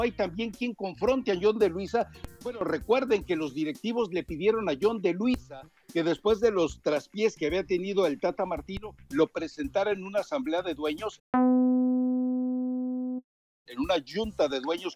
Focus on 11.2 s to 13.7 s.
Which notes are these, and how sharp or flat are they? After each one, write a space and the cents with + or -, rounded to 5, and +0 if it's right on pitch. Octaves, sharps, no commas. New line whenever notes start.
B3 +40